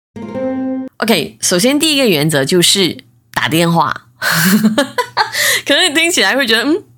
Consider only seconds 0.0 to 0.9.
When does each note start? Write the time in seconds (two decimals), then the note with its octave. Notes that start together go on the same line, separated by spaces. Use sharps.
0.16 A#3
0.22 F4
0.28 A#4
0.35 C4